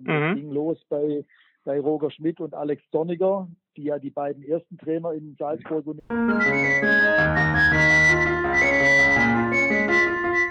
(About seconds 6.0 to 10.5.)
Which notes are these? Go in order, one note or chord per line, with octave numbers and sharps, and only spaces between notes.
A#3
G#3 F6
B6
C#3
C#7
C#4 B6
G#3 G#6
D#4
D#2
D#2 A#6
D#2 G#6
D#3 B6
D#2
F4
F4
C#2
B6
C#4 C#7
B6
C#3
C#2
A#2
F4
C#4 C#7
G#3 B6
F4 B6
F4
F4
B6